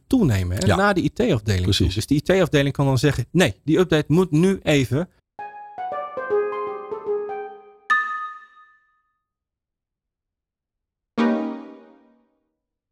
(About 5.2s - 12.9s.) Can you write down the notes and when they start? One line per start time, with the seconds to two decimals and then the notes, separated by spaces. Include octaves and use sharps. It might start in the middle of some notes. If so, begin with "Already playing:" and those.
5.39 G#5
5.78 F#5
5.92 D5
6.17 C5
6.30 G#4
6.52 C6
6.67 G4
6.91 A4
7.06 G#4
7.29 G5
7.90 D#6 A6
11.18 A#3 C#4 D#4 G4 A#4 B4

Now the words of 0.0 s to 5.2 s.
toe nemen. Hè? Ja. Naar de IT-afdeling. Precies. Dus de IT-afdeling kan dan zeggen: nee, die update moet nu even.